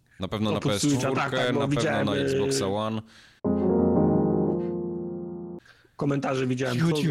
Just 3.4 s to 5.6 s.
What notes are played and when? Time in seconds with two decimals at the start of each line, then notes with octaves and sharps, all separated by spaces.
3.44 F2 G#3
3.61 F#3
3.69 A#3
3.78 F2
3.95 D#3 G#3
4.13 F2
4.21 A#3
4.29 F#3
4.47 F3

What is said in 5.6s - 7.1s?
Komentarze widziałem.